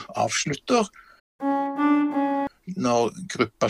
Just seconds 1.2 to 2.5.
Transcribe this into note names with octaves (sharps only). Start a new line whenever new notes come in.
C#4
D4
C#4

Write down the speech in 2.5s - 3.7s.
når gruppa